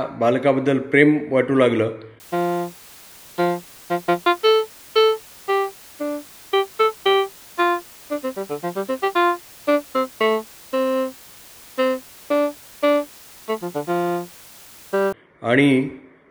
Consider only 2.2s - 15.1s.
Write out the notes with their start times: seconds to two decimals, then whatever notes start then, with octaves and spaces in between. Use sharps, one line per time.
2.33 F3
3.38 F3
3.90 F3
4.08 F3
4.26 F4
4.44 A4
4.96 A4
5.49 G4
6.01 D4
6.53 G4
6.80 A4
7.06 G4
7.58 F4
8.11 D4
8.24 C4
8.37 G3
8.50 D3
8.64 F3
8.76 G3
8.89 C4
9.03 G4
9.15 F4
9.68 D4
9.95 C4
10.21 A3
10.73 C4
11.78 C4
12.30 D4
12.83 D4
13.49 A3
13.62 F3
13.75 D3
13.88 F3
14.93 G3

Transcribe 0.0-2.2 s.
बालकाबद्दल प्रेम वाटू लागलं